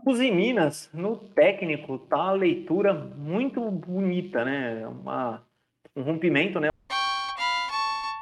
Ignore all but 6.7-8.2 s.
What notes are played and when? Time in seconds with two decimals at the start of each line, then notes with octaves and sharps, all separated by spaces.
6.90 G5 C#6
7.38 F5 B5
7.69 A5 C#6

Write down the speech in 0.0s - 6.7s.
Use Minas, no técnico, tá a leitura muito bonita, né? Uma, um rompimento, né?